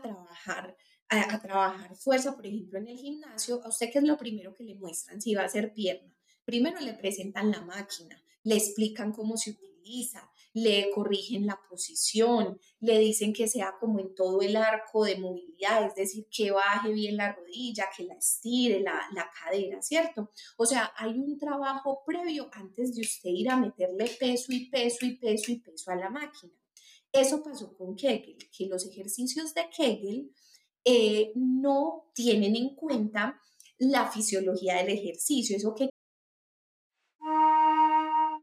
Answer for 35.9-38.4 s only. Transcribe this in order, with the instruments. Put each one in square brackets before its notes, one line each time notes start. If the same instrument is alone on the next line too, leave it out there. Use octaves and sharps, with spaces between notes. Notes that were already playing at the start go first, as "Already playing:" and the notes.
[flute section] D#4 A#5